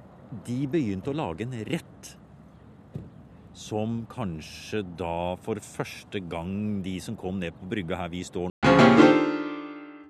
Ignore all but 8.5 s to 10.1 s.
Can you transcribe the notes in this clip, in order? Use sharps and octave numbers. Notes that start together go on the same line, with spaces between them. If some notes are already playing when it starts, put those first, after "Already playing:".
D2 C#3 F3
A#2 C#3 F3 C#4 E4 G4
D#3 D4 F4 G4 A4 C5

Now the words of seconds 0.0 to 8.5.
de begynte å lage en rett som kanskje da for første gang de som kom ned på brygga her vi står